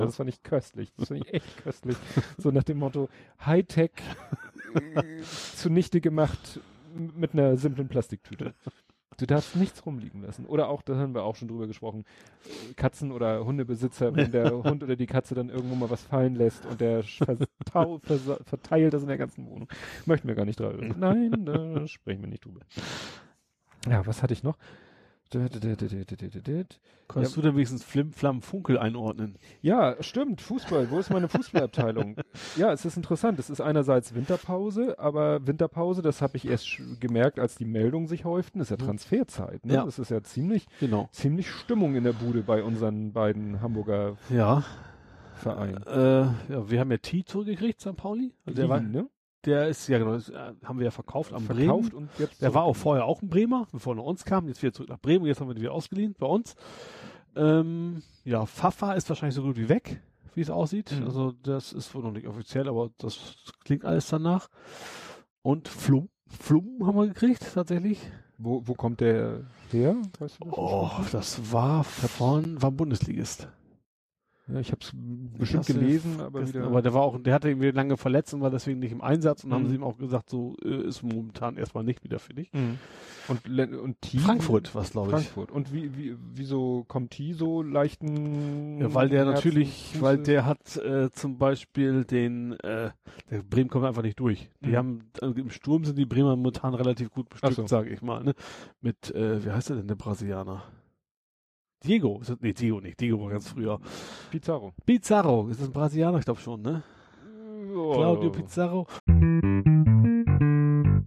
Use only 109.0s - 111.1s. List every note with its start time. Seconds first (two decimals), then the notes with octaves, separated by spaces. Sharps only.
109.08 E2
109.22 E3
109.43 G2
109.66 D#3
109.86 A2
110.04 A#3
110.27 F#1
110.41 D3
110.84 G1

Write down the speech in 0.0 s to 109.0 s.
Ja. Das fand ich köstlich. Das fand ich echt köstlich. So nach dem Motto, Hightech äh, zunichte gemacht mit einer simplen Plastiktüte. Du darfst nichts rumliegen lassen. Oder auch, da haben wir auch schon drüber gesprochen, äh, Katzen- oder Hundebesitzer, wenn der Hund oder die Katze dann irgendwo mal was fallen lässt und der verteilt das in der ganzen Wohnung. Möchten wir gar nicht drüber. Nein, da sprechen wir nicht drüber. Ja, was hatte ich noch? Kannst du denn wenigstens Flim, Flam, Funkel einordnen? Ja, stimmt, Fußball. Wo ist meine Fußballabteilung? ja, es ist interessant. Es ist einerseits Winterpause, aber Winterpause, das habe ich erst gemerkt, als die Meldungen sich häuften, ist ja Transferzeit. Ne? Ja. Das ist ja ziemlich, Genau. ziemlich Stimmung in der Bude bei unseren beiden Hamburger Ja. Vereinen. Äh, ja, wir haben ja T zurückgekriegt, St. Pauli. Also der war, ne? Der ist, ja genau, das, äh, haben wir ja verkauft am verkauft Bremen. und jetzt Der war auch vorher auch ein Bremer, bevor er nach uns kam. Jetzt wieder zurück nach Bremen. Jetzt haben wir den wieder ausgeliehen bei uns. Ähm, ja, Fafa ist wahrscheinlich so gut wie weg, wie es aussieht. Mhm. Also das ist wohl noch nicht offiziell, aber das klingt alles danach. Und Flum, Flum haben wir gekriegt tatsächlich. Wo, wo kommt der her? Weißt du das? Oh, das war von, war Bundesligist. Ja, ich habe es bestimmt gelesen, aber gestern- wieder. aber der war auch, der hatte irgendwie lange verletzt und war deswegen nicht im Einsatz und haben Mhm. sie ihm auch gesagt, so äh, ist momentan erstmal nicht wieder für dich. Mhm. Und, und T? Frankfurt was glaube ich. Frankfurt. Und wie, wie, wieso kommt T so leichten? Ja, weil der Herzen, natürlich, Fuße- weil der hat äh, zum Beispiel den, äh, der Bremen kommt einfach nicht durch. Die Mhm. haben also im Sturm sind die Bremer momentan relativ gut bestückt, so. sage ich mal. Ne? Mit, äh, wie heißt der denn der Brasilianer? Diego, nee, Diego nicht, Diego war ganz früher. Pizarro. Pizarro, ist das ein Brasilianer? Ich glaube schon, ne? Oh. Claudio Pizarro.